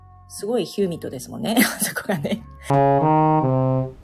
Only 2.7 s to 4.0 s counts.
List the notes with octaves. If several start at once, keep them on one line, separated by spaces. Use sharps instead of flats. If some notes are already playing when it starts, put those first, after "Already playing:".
Already playing: C#3
D#3
C3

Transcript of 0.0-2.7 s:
すごいヒューミットですもんね、 あそこがね。